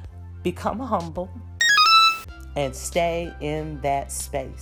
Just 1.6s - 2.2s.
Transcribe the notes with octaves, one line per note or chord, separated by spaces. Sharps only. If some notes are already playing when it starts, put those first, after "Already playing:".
A#6
G#6
D#6
E6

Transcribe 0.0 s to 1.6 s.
Become humble